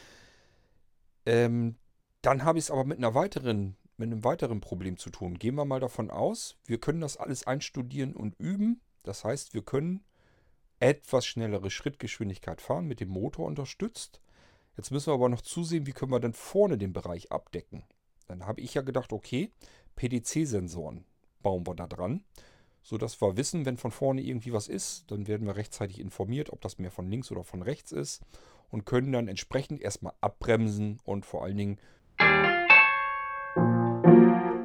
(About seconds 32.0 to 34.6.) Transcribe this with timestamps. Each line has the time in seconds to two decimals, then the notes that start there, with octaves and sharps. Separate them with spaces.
32.20 D#2 G3 G#4
32.44 F4
32.70 C5 C#5 A5
33.56 A#2 F3
34.04 F3 F#3 A#3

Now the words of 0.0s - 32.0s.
Ähm, dann habe ich es aber mit einer weiteren, mit einem weiteren Problem zu tun. Gehen wir mal davon aus, wir können das alles einstudieren und üben. Das heißt, wir können etwas schnellere Schrittgeschwindigkeit fahren, mit dem Motor unterstützt. Jetzt müssen wir aber noch zusehen, wie können wir dann vorne den Bereich abdecken. Dann habe ich ja gedacht, okay, PDC-Sensoren bauen wir da dran, sodass wir wissen, wenn von vorne irgendwie was ist, dann werden wir rechtzeitig informiert, ob das mehr von links oder von rechts ist und können dann entsprechend erstmal abbremsen und vor allen Dingen